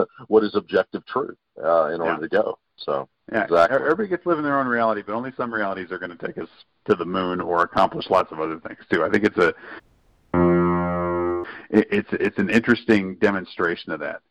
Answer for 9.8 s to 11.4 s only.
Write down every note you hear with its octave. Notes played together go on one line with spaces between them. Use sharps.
F2